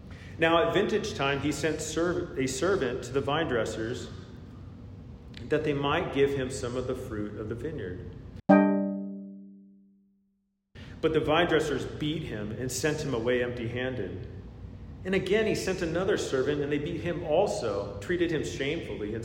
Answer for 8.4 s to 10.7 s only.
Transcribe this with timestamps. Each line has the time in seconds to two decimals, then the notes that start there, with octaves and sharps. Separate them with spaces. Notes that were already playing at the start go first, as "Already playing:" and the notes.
8.49 G3 D4 D#5 G5